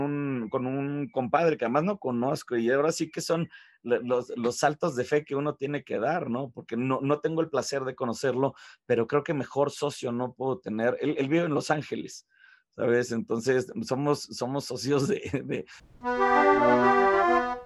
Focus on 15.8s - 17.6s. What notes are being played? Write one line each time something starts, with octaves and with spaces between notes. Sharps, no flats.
B3
G4
D4
B2
B3
G4
G3
F4
B3